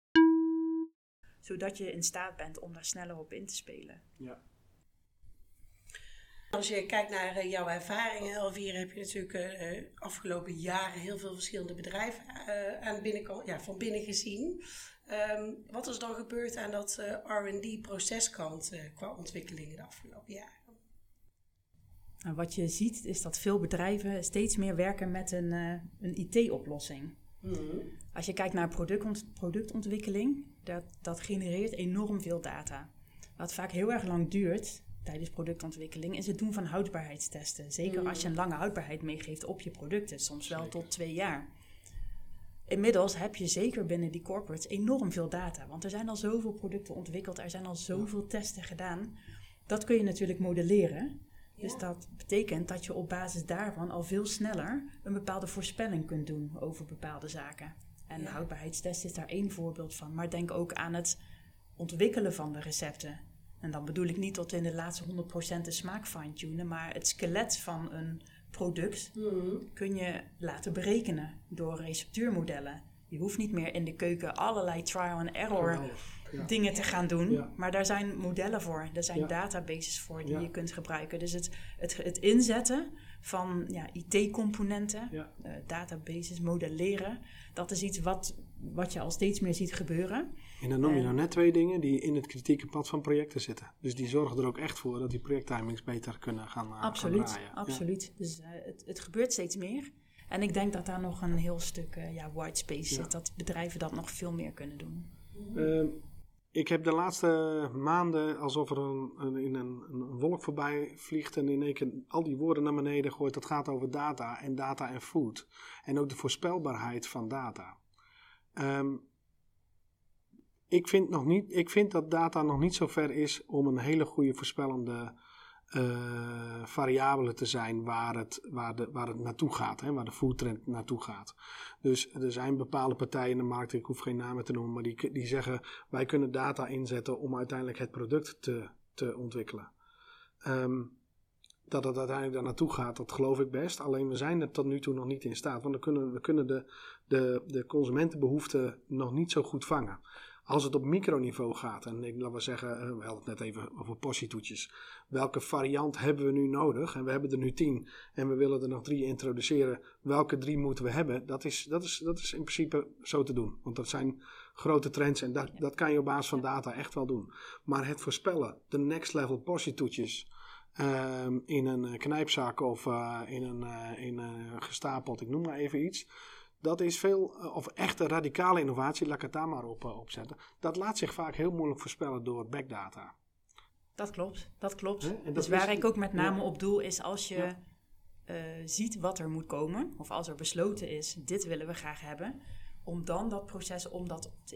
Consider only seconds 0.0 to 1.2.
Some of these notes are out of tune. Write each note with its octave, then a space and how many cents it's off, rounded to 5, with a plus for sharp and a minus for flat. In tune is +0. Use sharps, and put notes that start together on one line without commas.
E4 -30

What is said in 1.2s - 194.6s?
zodat je in staat bent om daar sneller op in te spelen. Ja. Als je kijkt naar eh, jouw ervaringen, Elvira, heb je natuurlijk uh, afgelopen jaren heel veel verschillende bedrijven uh, aan binnenkant, ja, van binnen gezien. Um, wat is dan gebeurd aan dat RD-proceskant qua ontwikkelingen de afgelopen jaren? Nou, wat je ziet is dat veel bedrijven steeds meer werken met een, een IT-oplossing. Mm-hmm. Als je kijkt naar productont productontwikkeling, dat, dat genereert enorm veel data. Wat vaak heel erg lang duurt, tijdens productontwikkeling is het doen van houdbaarheidstesten. Zeker als je een lange houdbaarheid meegeeft op je producten, soms wel tot twee jaar. Inmiddels heb je zeker binnen die corporates enorm veel data, want er zijn al zoveel producten ontwikkeld, er zijn al zoveel testen gedaan. Dat kun je natuurlijk modelleren. Dus dat betekent dat je op basis daarvan al veel sneller een bepaalde voorspelling kunt doen over bepaalde zaken. En ja. houdbaarheidstest is daar één voorbeeld van. Maar denk ook aan het ontwikkelen van de recepten. En dan bedoel ik niet tot in de laatste 100% de smaak fine-tunen, maar het skelet van een product mm. kun je laten berekenen door receptuurmodellen. Je hoeft niet meer in de keuken allerlei trial and error dingen te gaan doen. Maar daar zijn modellen voor. Er zijn databases voor die je kunt gebruiken. Dus het, het, het inzetten van ja, IT-componenten, uh, databases, modelleren. Dat is iets wat, wat je al steeds meer ziet gebeuren. En dan noem je nou net twee dingen die in het kritieke pad van projecten zitten. Dus die zorgen er ook echt voor dat die projecttimings beter kunnen gaan, uh, absoluut, gaan Absoluut. Dus uh, het, het gebeurt steeds meer. En ik denk dat daar nog een heel stuk uh, ja, white space zit. Dat bedrijven dat nog veel meer kunnen doen. Uh, ik heb de laatste maanden alsof er een, een, een, een, wolk voorbij vliegt en in één keer al die woorden naar beneden gooit. Dat gaat over data en data en food. En ook de voorspelbaarheid van data. Um, ik, vind nog niet, ik vind dat data nog niet zo ver is om een hele goede voorspellende uh, variabelen te zijn waar het, waar, de, waar het naartoe gaat, hè, waar de foodtrend naartoe gaat. Dus er zijn bepaalde partijen in de markt, ik hoef geen namen te noemen, maar die, die zeggen wij kunnen data inzetten om uiteindelijk het product te, te ontwikkelen. Um, dat het uiteindelijk daar naartoe gaat, dat geloof ik best. Alleen we zijn er tot nu toe nog niet in staat. Want we kunnen, we kunnen de, de, de consumentenbehoeften nog niet zo goed vangen. Als het op microniveau gaat, en ik, laten we zeggen, eh, we hadden het net even over portietoetjes. Welke variant hebben we nu nodig? En we hebben er nu tien en we willen er nog drie introduceren. Welke drie moeten we hebben? Dat is, dat is, dat is in principe zo te doen. Want dat zijn grote trends en dat, dat kan je op basis van data echt wel doen. Maar het voorspellen, de next level portietoetjes um, in een knijpzak of uh, in een, uh, in een gestapeld, ik noem maar even iets dat is veel, eh, of echte radicale innovatie, laat ik het daar maar op, zetten. Dat laat zich vaak heel moeilijk voorspellen door backdata. Dat klopt, dat klopt. dus waar ik ook met name op doel is als je ziet wat er moet komen, of als er besloten is, dit willen we graag hebben, om dan dat proces om dat te